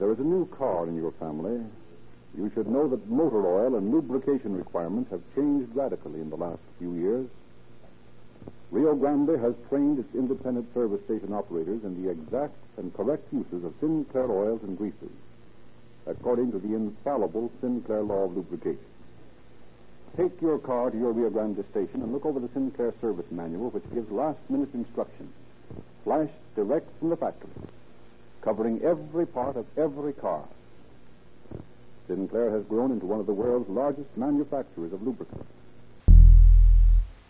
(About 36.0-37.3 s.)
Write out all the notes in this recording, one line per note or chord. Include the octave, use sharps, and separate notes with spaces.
E1